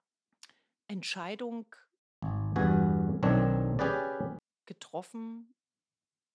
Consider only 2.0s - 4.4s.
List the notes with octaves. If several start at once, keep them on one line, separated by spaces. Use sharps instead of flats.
G#1
E2 G2 F#4 G#5
B1 D#3 C4 D4 C#5
C#4 G4 G#4 B4 D5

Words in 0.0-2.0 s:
Entscheidung